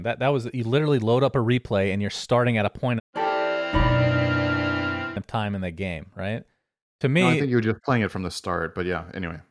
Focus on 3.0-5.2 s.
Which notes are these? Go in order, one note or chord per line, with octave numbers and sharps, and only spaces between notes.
E3 C4 G4 A4 D5 F6
F#2 B2 A#3 B3 D4 D#4 D5 B5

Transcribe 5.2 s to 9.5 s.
of time in the game, right? To me, No, I think you were just playing it from the start. But yeah, anyway.